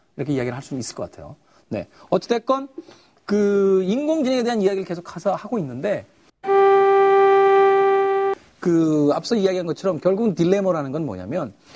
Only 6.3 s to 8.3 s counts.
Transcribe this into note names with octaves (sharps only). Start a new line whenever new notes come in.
G4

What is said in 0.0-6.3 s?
이렇게 이야기를 할수 있을 것 같아요. 네. 어찌됐건 그 인공지능에 대한 이야기를 계속 하고 있는데